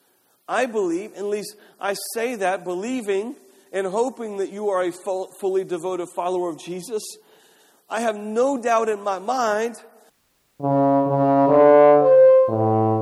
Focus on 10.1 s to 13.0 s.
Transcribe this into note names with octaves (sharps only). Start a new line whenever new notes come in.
C#3
C#3
D3
C5
A2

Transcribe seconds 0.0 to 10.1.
I believe, at least I say that believing and hoping that you are a fully devoted follower of Jesus. I have no doubt in my mind